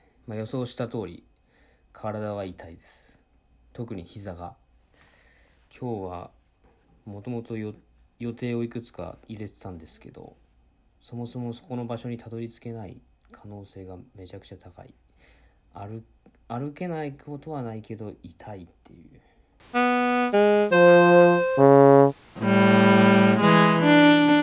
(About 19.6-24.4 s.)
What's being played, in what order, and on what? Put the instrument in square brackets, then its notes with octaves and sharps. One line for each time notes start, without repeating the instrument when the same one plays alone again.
[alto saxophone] B3
G#3
[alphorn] F3 [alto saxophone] C5
[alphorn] C#3
[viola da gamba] A2 G3
E3 G#3
D4